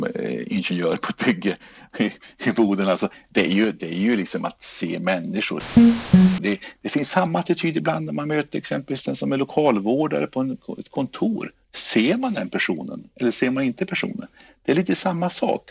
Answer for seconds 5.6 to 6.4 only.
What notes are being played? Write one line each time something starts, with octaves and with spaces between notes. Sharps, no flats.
A#3
F#3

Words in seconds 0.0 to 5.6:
eh, ingenjör på ett bygge i, i Boden. Alltså, det, är ju, det är ju liksom att se människor.